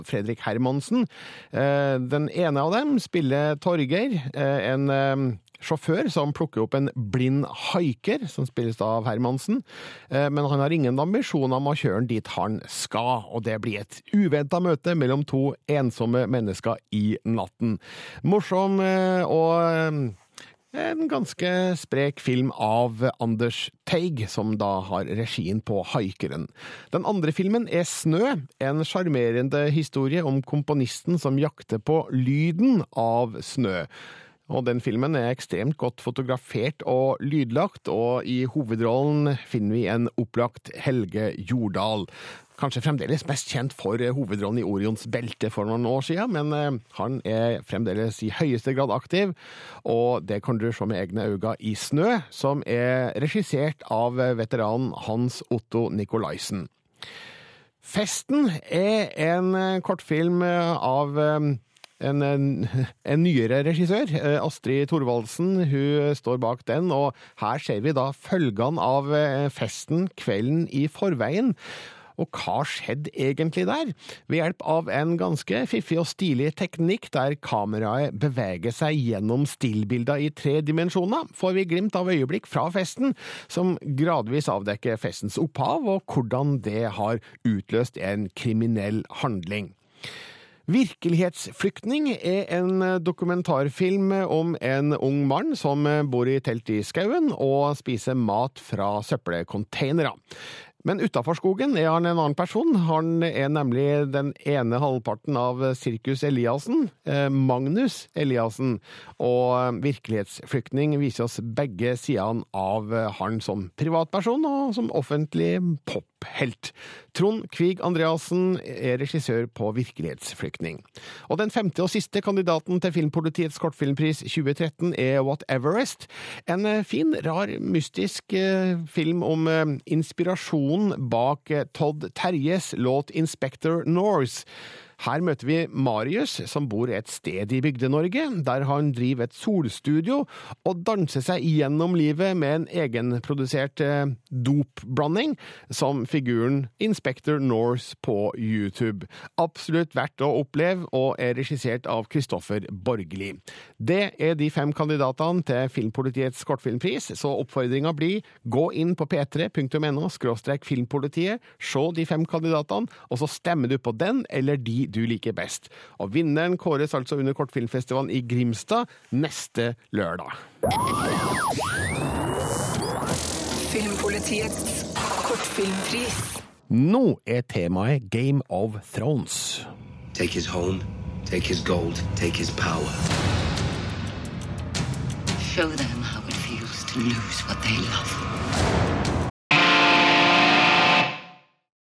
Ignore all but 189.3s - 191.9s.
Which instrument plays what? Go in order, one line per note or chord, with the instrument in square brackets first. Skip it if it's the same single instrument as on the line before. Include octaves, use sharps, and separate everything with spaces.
[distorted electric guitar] D3 F3